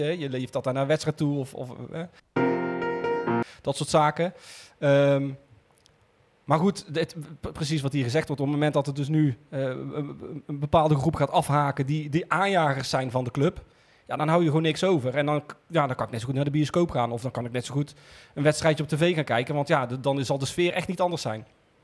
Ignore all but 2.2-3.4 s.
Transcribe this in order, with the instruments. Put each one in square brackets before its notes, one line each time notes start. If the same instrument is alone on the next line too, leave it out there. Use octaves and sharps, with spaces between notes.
[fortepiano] C3 F3 C4 A#4
A#4
A#4
A#2 F3